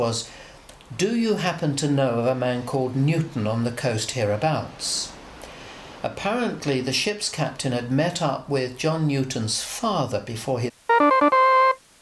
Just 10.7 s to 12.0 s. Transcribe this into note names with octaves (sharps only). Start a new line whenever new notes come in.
A#4
D4
C5
D4
C5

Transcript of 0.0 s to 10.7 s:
was, do you happen to know of a man called Newton on the coast hereabouts? Apparently, the ship's captain had met up with John Newton's father before he